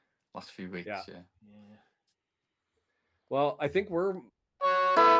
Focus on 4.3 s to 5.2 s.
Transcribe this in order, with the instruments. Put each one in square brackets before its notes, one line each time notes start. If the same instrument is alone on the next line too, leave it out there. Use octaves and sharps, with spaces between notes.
[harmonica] C#5 F#5
[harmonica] A3 B3 [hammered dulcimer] E4